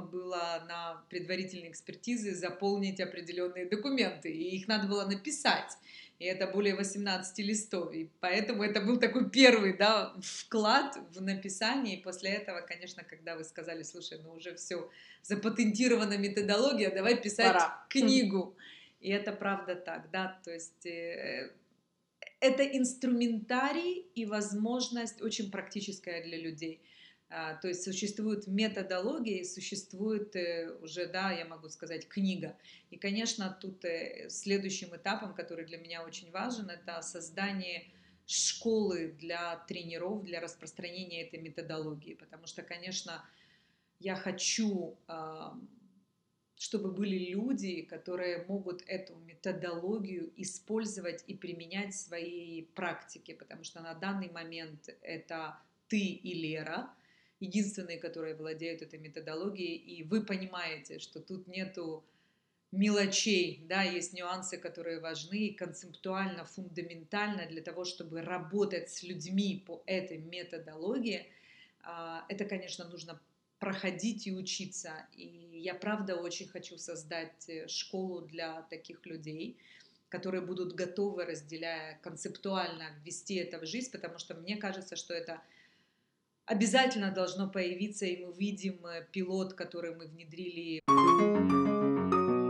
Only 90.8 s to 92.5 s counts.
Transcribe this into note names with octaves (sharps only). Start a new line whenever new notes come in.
C#3 C#6
C6
F3 C#6
G#3
F#2
C#3 D6
G#3
C#3
F#2
F#3 D#6
B2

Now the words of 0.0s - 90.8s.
было на предварительной экспертизе заполнить определенные документы, и их надо было написать. И это более 18 листов. И поэтому это был такой первый да, вклад в написание. И после этого, конечно, когда вы сказали, слушай, ну уже все, запатентирована методология, давай писать Пора. книгу. И это правда так, да, то есть э, это инструментарий и возможность очень практическая для людей. А, то есть существует методология, существует э, уже, да, я могу сказать, книга. И, конечно, тут э, следующим этапом, который для меня очень важен, это создание школы для тренеров, для распространения этой методологии. Потому что, конечно, я хочу, чтобы были люди, которые могут эту методологию использовать и применять в своей практике. Потому что на данный момент это ты и Лера– единственные, которые владеют этой методологией, и вы понимаете, что тут нету мелочей, да, есть нюансы, которые важны и концептуально, фундаментально для того, чтобы работать с людьми по этой методологии, а, это, конечно, нужно проходить и учиться. И я, правда, очень хочу создать э, школу для таких людей, которые будут готовы, разделяя концептуально, ввести это в жизнь, потому что мне кажется, что это обязательно должно появиться, и мы видим э, пилот, который мы внедрили